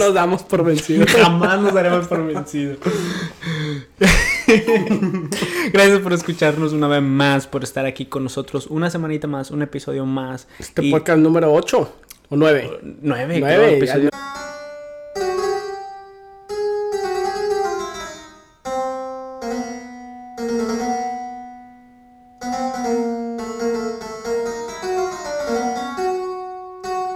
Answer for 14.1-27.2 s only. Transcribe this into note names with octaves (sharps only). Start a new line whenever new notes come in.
C#4
D4
G4
F#4
G#4
G4
G#4
G4
F#4
G4
G#4
G#4
G4
F4
E4
E4
D#4
C4
A#3
B3
A#3
A#3
A3
A#3
B3
B3
C4
B3
A#3
A3
A#3
A3
A3
A#3
D#4
E4
F#4
F4
D#4
D4
C#4
A#3
B3
C#4
F#4
F#4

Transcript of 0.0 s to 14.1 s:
nos damos por vencidos. Jamás nos daremos por vencidos. Gracias por escucharnos una vez más, por estar aquí con nosotros una semanita más, un episodio más. Este Y- podcast número 8 o 9. Nueve, Nueve, creo, el episodio